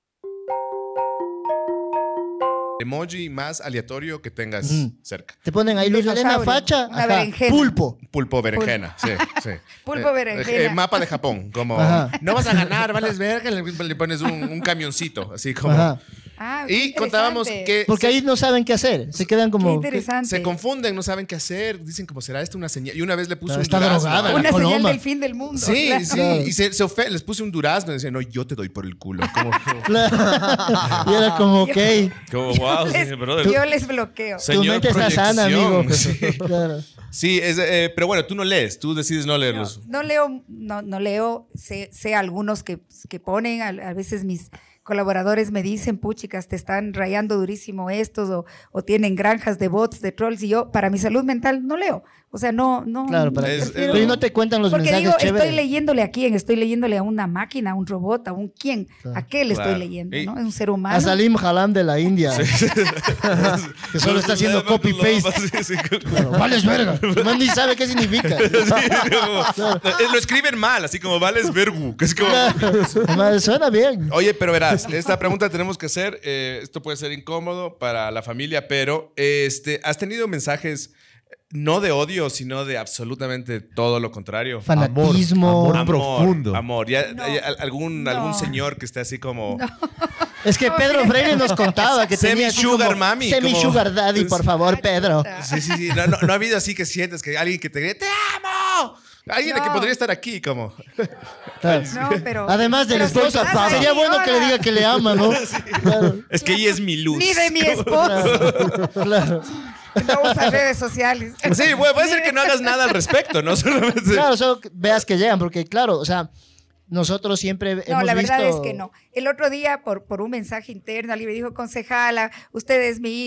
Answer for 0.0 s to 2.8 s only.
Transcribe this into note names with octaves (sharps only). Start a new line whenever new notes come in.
G4
C5 G5 A#5
G4
C5 G5 A#5
F4
D#5 A#5
F4
D#5 A#5
F4
C5 G5 C6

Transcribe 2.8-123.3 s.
emoji más aleatorio que tengas cerca. Te ponen ahí Luis Elena Facha, una ajá, berenjena. pulpo. Pulpo berenjena, sí, sí. Pulpo Eh, berenjena. eh, mapa de Japón, como Ajá. no vas a ganar, vales verga, le, le pones un, un camioncito, así como. Ajá. Ah, qué Y contábamos que Porque se, ahí no saben qué hacer. Se quedan Qué como. interesante. se confunden, no saben qué hacer, dicen como será esto una señal. Y una vez le puse Pero un está durazno drogada, Una señal del fin del mundo. Sí, claro. sí, Claro. y se, se ofe- les puse un durazno y decían, no, yo te doy por el culo. Como, y era como, ok. como wow, Les- sí, brother. yo les bloqueo. Tu mente está sana, amigo. sí. Claro. Sí, es, eh, pero bueno, tú no lees, tú decides no leerlos. No leo, no, no leo, sé, sé algunos que, que ponen, a, a veces mis colaboradores me dicen, puchicas, te están rayando durísimo estos o, o tienen granjas de bots, de trolls, y yo, para mi salud mental, no leo. O sea, no, no. Claro, para Es- pero y no te cuentan los Porque mensajes digo, chéveres. estoy leyéndole a quién, estoy leyéndole a una máquina, a un robot, a un quién, a qué le Claro. estoy leyendo, Y- ¿no? Es un ser humano. A Salim Halam de la India. que solo está haciendo sí, como- Claro, vales verga. Man ni sabe qué significa. como- eh, Lo escriben mal, así como vales vergu, que es como... Suena bien. Oye, pero verás, esta pregunta tenemos que hacer. eh, esto puede ser incómodo para la familia, pero este, ¿has tenido mensajes no de odio, sino de absolutamente todo lo contrario? Fanatismo. Amor, amor. profundo. Amor. Ya, No. ya, algún, No. algún señor que esté así como. Es que Pedro Freire nos contaba que Semi tenía sugar como, mami, Semi como- sugar daddy, por favor, Pedro. Sí, sí, sí. No, no- no ha habido así que sientes que alguien que te grite, ¡Te amo! Alguien que podría estar aquí, como. No, pero. Además de la pero esposa, si estás sería bueno que le diga que le ama, ¿no? Claro, Es que ella es mi luz. Ni de mi esposo. claro. No usa redes sociales. Sí, bueno, puede ser que no hagas nada al respecto, ¿no? Solamente. Claro, solo veas que llegan, porque claro, o sea, nosotros siempre No, hemos la verdad visto- es que no. El otro día, por, por un mensaje interno, alguien me dijo, concejala, usted es mi